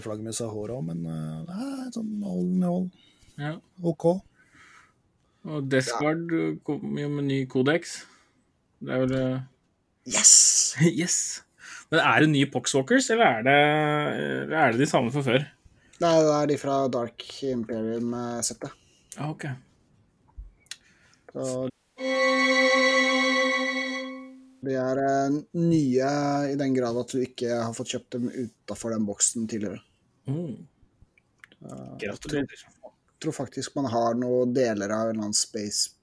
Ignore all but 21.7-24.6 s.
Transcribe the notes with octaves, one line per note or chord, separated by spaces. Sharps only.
C4 C#6 B6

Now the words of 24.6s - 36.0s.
de er eh, nye i den grad at du ikke har fått kjøpt dem utafor den boksen tidligere. Mm. Gratulerer. Jeg tror faktisk man har noen deler av en eller annen Space